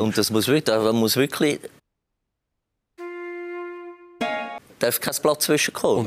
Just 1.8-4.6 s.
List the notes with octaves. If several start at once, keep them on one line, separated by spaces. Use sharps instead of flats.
F4
C#5 D#5 F5 G#5